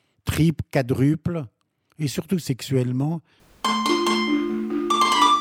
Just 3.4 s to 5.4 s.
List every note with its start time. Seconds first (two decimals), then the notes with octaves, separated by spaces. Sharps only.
3.64 A3 C6
3.85 D4 F4 C6
4.06 A3 C6
4.27 D4 F4
4.49 A3
4.70 D4 F4
4.90 A3 D6
5.01 C6
5.11 D4 F4 B5
5.22 D6